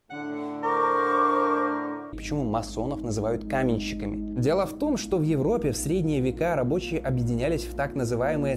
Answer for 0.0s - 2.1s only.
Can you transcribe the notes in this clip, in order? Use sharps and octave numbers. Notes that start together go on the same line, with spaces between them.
A2 D3 F#5
A#4 C5 C#6 D6